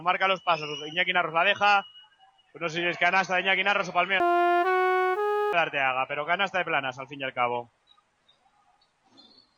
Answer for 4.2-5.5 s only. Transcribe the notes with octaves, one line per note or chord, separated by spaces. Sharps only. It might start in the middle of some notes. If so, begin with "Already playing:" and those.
Already playing: F4
F#4
G#4